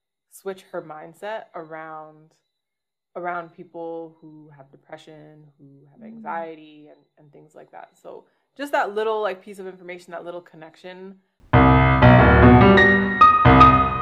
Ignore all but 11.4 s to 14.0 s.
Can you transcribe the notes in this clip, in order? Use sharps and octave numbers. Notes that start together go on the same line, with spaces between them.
C2
B1
D1
B2
G3
A#6
D#6
C2
D#6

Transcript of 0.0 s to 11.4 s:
switch her mindset around around people who have depression who have mm. anxiety and, and things like that so just that little like piece of information, that little connection